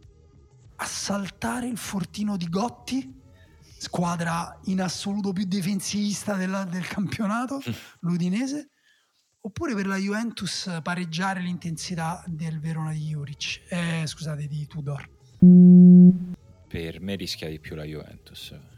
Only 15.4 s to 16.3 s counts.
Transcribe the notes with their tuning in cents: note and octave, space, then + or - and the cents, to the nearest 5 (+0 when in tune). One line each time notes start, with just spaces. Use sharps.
F3 +45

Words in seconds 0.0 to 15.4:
assaltare il fortino di Gotti squadra in assoluto più difensivista della, del campionato l'Udinese oppure per la Juventus pareggiare l'intensità del Verona di Juric eh, scusate di Tudor